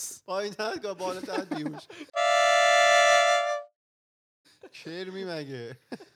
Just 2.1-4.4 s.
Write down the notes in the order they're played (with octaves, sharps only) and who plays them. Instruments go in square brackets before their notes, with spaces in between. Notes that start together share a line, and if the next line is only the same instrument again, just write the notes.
[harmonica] D5 E5 F5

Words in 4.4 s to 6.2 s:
کرمی مگه؟